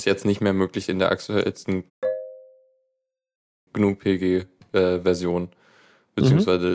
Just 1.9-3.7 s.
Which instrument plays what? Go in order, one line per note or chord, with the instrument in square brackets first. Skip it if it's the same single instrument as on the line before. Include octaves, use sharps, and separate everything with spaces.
[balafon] C5 D#5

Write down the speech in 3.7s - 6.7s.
GNU-PG-Version, beziehungsweise